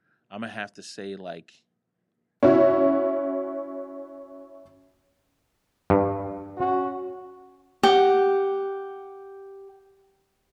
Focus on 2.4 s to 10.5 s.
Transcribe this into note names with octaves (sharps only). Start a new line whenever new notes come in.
C#4 E4 F#4
G2
C#4 F#4
G4 F#5